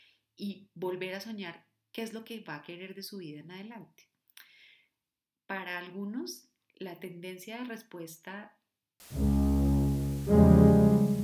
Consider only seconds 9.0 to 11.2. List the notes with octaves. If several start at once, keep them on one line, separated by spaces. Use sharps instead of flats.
C#2
E2 C#3 F3 G3 G#3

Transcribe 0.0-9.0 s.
y volver a soñar qué es lo que va a querer de su vida en adelante. Para algunos, la tendencia de respuesta